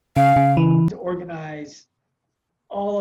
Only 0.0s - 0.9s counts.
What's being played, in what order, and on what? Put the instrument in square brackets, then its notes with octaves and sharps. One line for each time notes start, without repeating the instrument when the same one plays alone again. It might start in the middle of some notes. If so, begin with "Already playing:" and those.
[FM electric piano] C#3 [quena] F5
[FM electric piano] C#3
E3